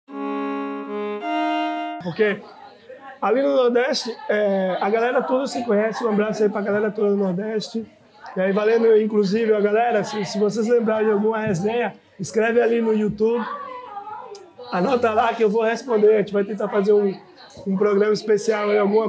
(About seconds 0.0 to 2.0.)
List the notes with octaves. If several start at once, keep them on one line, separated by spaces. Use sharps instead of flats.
G#3 C#4
G#3
D#4 F5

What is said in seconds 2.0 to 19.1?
porque ali no Nordeste, é, a galera toda se conhece. Um abraço aí pra galera toda do Nordeste. E aí, valendo, inclusive, a galera, se, se vocês lembrarem de alguma resenha, escreve ali no YouTube. Anota lá que eu vou responder. A gente vai tentar fazer um, um programa especial, alguma